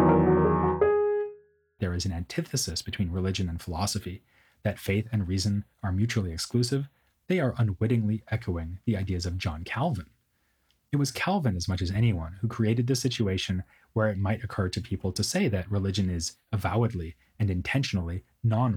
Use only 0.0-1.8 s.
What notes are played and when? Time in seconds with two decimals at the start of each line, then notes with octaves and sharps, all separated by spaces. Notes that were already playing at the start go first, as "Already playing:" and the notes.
Already playing: E2 D#3 F#3
0.09 A#4
0.27 F#4
0.37 A#4
0.45 G#4
0.63 F#4
0.81 G#4